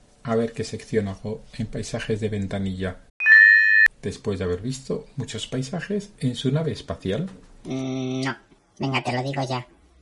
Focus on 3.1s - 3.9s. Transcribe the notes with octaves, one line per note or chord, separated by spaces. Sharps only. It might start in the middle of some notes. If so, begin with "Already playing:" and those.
D#7
A6
A#6